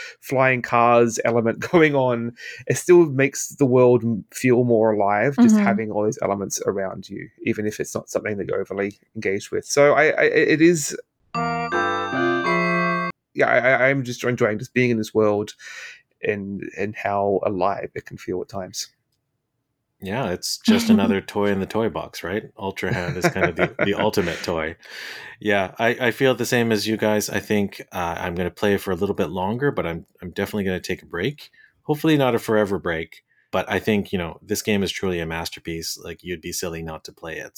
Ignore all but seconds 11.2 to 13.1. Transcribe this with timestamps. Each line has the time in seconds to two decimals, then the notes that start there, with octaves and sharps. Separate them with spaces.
11.35 E2 A#4 F5 D6
11.72 G2 F4 A4 B4 G6
12.12 C3 F4 D5 F5 D#6 F#6
12.44 F3 F4 G#4 E5 B5 C#6 C7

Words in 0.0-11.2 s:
flying cars element going on, it still makes the world feel more alive just mm-hmm. having all these elements around you, even if it's not something that you're overly engaged with. So I, I it is,